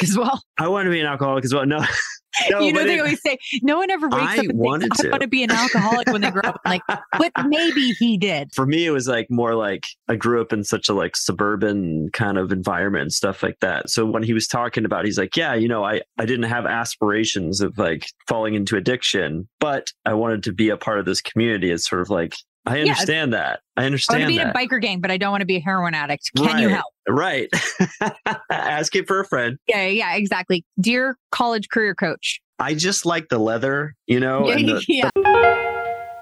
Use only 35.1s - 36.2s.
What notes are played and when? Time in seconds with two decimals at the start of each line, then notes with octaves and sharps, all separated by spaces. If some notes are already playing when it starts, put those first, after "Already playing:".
35.16 G4
35.25 G#5
35.34 A#4
35.43 F5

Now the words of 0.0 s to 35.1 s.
as well. I wanted to be an alcoholic as well. No. no you know, they it- always say, no one ever wakes I up and wanted thinks, I to. want to be an alcoholic when they grow up. Like, but maybe he did. for me it was like more like i grew up in such a like suburban kind of environment and stuff like that so when he was talking about he's like yeah you know i i didn't have aspirations of like falling into addiction but i wanted to be a part of this community it's sort of like i understand that i understand. I want to be in that a biker gang, but I don't want to be a heroin addict. Can you help? right ask it for a friend Yeah, yeah, exactly. Dear college career coach, I just like the leather, you know, and the, yeah.